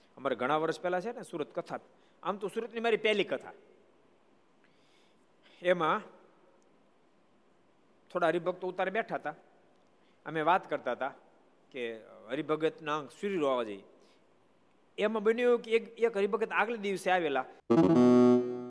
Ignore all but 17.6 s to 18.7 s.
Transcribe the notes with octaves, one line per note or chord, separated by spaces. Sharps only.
A#2
E3
F#2
E3
B2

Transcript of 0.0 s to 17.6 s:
અમારે ઘણા વર્ષ પહેલા છે ને સુરત કથા આમ તો સુરતની મારી પહેલી કથા. એમાં થોડા હરિભક્તો ઉતારે બેઠા હતા. અમે વાત કરતા હતા કે હરિભગતના શરીર આવવા જોઈએ એમાં બન્યું કે એક એક હરિભગત આગલા દિવસે આવેલા